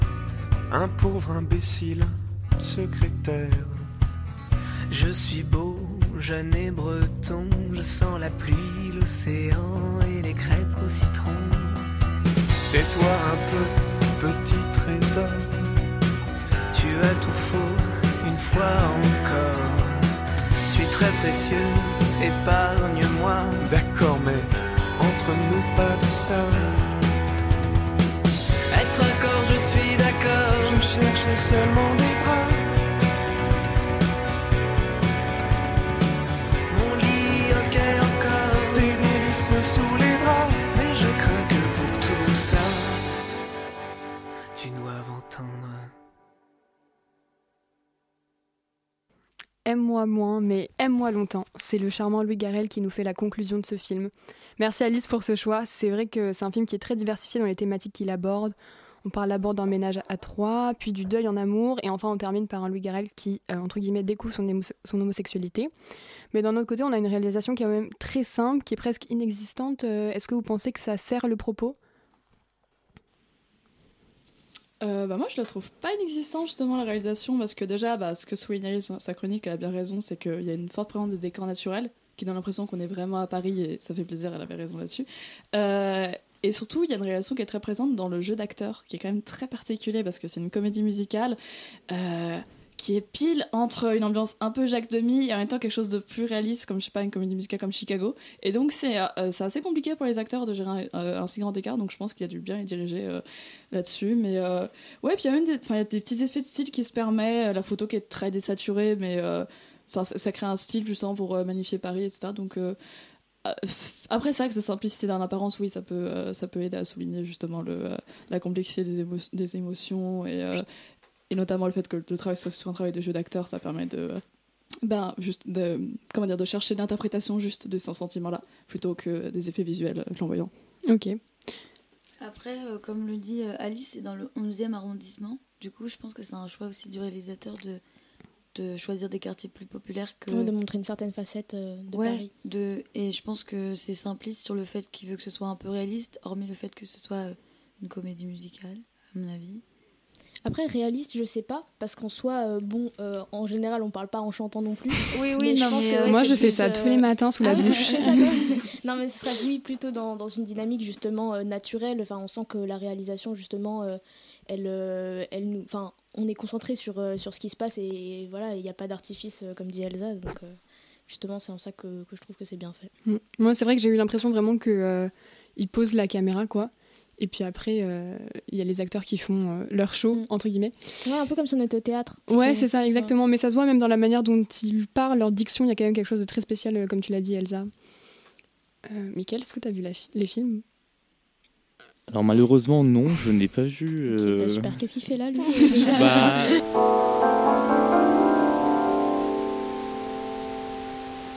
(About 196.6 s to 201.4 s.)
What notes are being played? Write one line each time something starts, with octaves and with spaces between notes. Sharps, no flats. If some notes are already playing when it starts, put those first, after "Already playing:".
Already playing: A2
F#3 A3 B3
A2
A3 A#3 C4
A3 B3 C#4
A2 C4 D4
F#3 D#4 F4
G3
D3
D3
G3